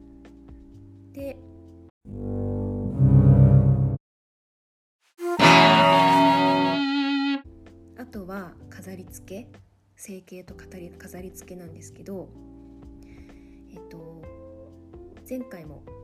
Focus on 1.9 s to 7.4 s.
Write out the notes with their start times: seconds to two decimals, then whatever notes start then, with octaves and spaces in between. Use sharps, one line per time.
2.08 G1
2.93 C2 G2 C#3
5.20 F4
5.39 F#2 B2 E3 A3 A#5 B5
5.93 C#4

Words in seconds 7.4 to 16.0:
あとは飾り付け。成形と飾り付けなんですけどえっと前回も